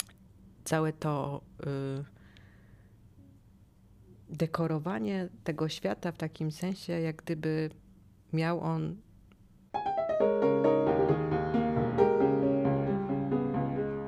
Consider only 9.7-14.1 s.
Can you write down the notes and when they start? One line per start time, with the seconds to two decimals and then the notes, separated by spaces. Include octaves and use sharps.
9.74 G#5
9.86 G5
9.97 E5
10.09 D#5
10.20 G#3 A#4 C#5
10.42 C#3 A#4 C#5
10.64 D#4 A#4 C#5
10.86 D#2 G4 A#4
10.99 G4
11.09 D#3 G#4
11.31 D#2
11.54 A#3
11.76 E1
11.98 G#3 G4 A#4
12.20 C#3 G4
12.42 C#4
12.65 C#2
12.87 G3
13.09 C#3
13.31 B3 G#4
13.54 C#2
13.76 G#3